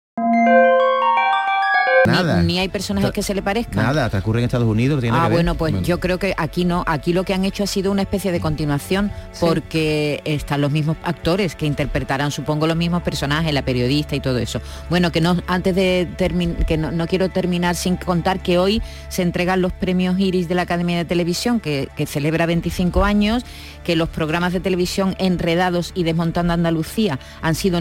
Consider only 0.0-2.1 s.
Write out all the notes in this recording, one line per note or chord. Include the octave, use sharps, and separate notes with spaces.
A#3
C7
C5
C6
C#6
A#5
G5
D6
G5
G#6
F#5
C5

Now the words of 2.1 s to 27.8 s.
nada. Ni, hay personajes que se le parezcan. Nada, transcurre en Estados Unidos, no tiene Ah, nada que ver. bueno, pues yo creo que aquí no, aquí lo que han hecho ha sido una especie de continuación porque están los mismos actores que interpretarán, supongo, los mismos personajes, periodista y todo eso. Bueno, que no, antes de terminar, que no, no quiero terminar sin contar que hoy se entregan los premios Iris de la Academia de Televisión, que, celebra 25 años, que los programas de televisión Enredados y Desmontando Andalucía han sido